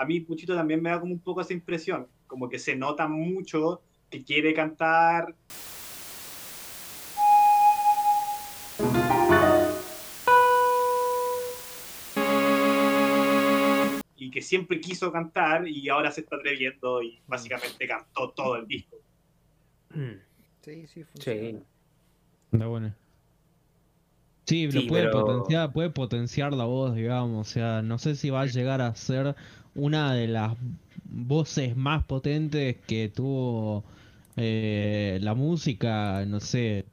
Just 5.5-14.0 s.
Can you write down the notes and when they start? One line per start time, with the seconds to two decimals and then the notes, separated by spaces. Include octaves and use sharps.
7.18 G#5
8.79 B2 G#3
8.94 F4
9.10 F4 G4 G5 A#5
9.29 F#2 F4 G#4 C#6 F#6 A6
9.41 D#4 F#4 D#5
10.28 B4
12.17 G#3 C#4